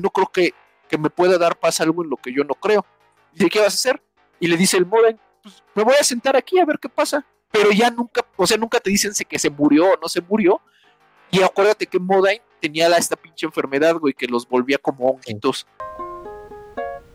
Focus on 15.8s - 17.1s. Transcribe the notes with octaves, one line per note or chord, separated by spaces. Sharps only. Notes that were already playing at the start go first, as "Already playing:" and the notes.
Already playing: C5 D#5
F4
G#4
G#4
A#4 C#5 F5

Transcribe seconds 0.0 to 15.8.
No creo que, que me pueda dar paz algo en lo que yo no creo. Dice, ¿qué vas a hacer? Y le dice el Modain, pues me voy a sentar aquí a ver qué pasa. Pero ya nunca, o sea, nunca te dicen si que se murió o no se murió. Y acuérdate que Modain tenía la, esta pinche enfermedad, güey, que los volvía como honguitos.